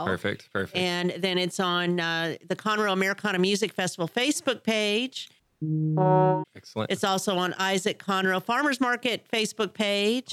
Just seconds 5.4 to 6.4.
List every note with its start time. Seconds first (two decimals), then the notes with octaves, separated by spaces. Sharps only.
5.62 D#3
5.97 F#3